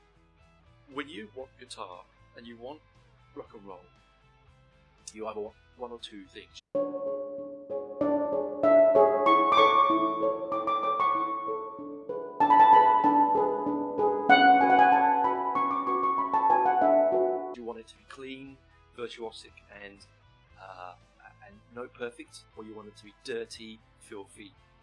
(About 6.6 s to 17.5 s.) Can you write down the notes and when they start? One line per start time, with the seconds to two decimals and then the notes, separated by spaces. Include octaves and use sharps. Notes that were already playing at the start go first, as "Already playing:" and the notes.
6.75 D4 C#5
7.06 G#4 C#5
7.38 D4
7.70 G#4 C#5
8.01 D4 D5
8.32 G#4 C#5
8.63 D4 E5
8.95 G#4 C#5
9.26 E4 C#6
9.52 D6
9.57 A4 C#5 C#6
9.90 E4
10.21 A4 C#5
10.52 E4 D6
10.67 D6
10.83 A4 C#5 D6
11.00 C#6
11.15 E4
11.47 A4 C#5
11.79 D4
12.09 G#4 B4
12.40 D4 A5
12.50 B5
12.60 A5
12.73 G#4 B4 B5
13.04 D4 A5
13.35 G#4 B4
13.67 D4
13.98 G#4 B4
14.29 C#4 F#5
14.61 F#4 B4 G#5
14.70 F#5
14.79 G#5
14.92 C#4 A5
15.24 F#4 B4 B5
15.55 C#4 C#6
15.71 D6
15.87 F#4 B4 C#6
16.03 C#6
16.18 C#4 B5
16.34 A5
16.50 F#4 B4 G#5
16.66 F#5
16.82 D4 E5
17.12 F#4 B4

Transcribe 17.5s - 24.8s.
You want it to be clean, virtuosic, and uh, and note perfect, or you want it to be dirty, filthy,